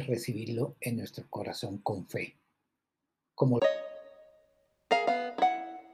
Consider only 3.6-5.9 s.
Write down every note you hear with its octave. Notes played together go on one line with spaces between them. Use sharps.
C#5 D#5
G#4 A#4 F5
B3 F5
E4 F#5